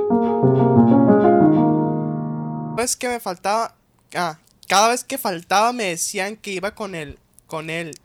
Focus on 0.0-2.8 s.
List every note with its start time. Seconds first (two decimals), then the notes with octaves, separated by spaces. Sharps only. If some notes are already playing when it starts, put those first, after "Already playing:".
Already playing: G#4
0.10 A#3
0.26 G#4
0.42 C3
0.59 A#3
0.76 A#2
0.91 C#4
1.08 G#3
1.24 F4
1.41 D#3
1.56 A#3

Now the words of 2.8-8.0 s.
vez que me faltaba. Ah, cada vez que faltaba me decían que iba con él. Con él.